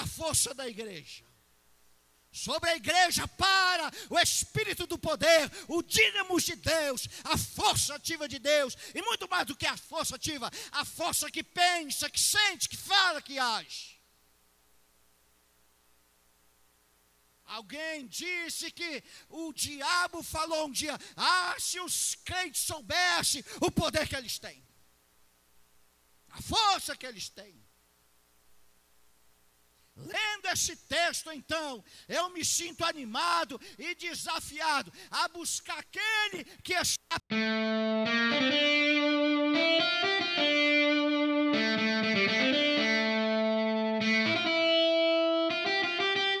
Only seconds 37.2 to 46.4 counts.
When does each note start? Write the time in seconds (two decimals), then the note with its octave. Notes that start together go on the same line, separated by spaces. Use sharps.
37.31 A3
38.06 A#3
38.31 D4
38.40 C4
38.51 D4
39.55 E4
39.80 F4
40.04 G4
40.21 F4
40.37 D4
41.53 A3
41.78 A3
42.03 A3
42.15 G3
42.28 A3
42.40 C4
42.52 D4
42.77 A3
44.01 A3
44.26 E4
44.36 F4
44.46 E4
45.50 F4
45.66 G4
45.83 F4
46.00 G4
46.16 G4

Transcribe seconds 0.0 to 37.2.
a força da igreja sobre a igreja para o espírito do poder, o dínamo de Deus, a força ativa de Deus, e muito mais do que a força ativa, a força que pensa, que sente, que fala, que age. Alguém disse que o diabo falou um dia: ah, se os crentes soubessem o poder que eles têm, a força que eles têm. Lendo esse texto, então, eu me sinto animado e desafiado a buscar aquele que está